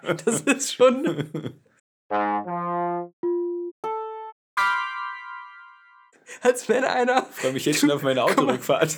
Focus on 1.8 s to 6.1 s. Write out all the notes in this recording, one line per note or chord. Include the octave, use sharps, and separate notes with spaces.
G#2
F3
F4
A4
B5 C6 D6 F6 G6 B6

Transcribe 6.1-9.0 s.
als wenn einer, Ich freue mich jetzt schon auf meine Autorückfahrt.